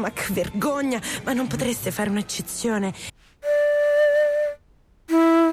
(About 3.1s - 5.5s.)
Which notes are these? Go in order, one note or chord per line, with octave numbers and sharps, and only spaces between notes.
D5
E4